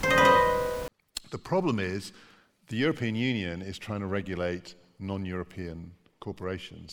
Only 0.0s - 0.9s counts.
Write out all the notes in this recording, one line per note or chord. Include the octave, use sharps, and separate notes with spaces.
C5
D#5
B4
D#5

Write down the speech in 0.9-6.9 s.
The problem is, the European Union is trying to regulate non European corporations.